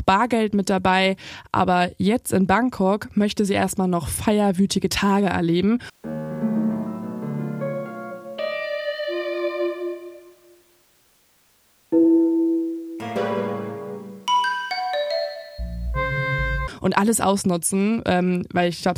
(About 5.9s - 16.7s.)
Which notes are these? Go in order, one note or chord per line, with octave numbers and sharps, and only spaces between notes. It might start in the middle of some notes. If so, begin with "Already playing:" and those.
D#2
F#3
A3
D#4
A2
E6
B2
D3
F4
C#5
F5
D5 D#5
F4
E4 B4
A2 A#3 A#4
C#3 E3 G3 G4 B4
B5
G6
F#5
D5
E5
A#1
C#3 C5
C#3
A1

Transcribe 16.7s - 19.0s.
und alles ausnutzen, ähm, weil ich glaube,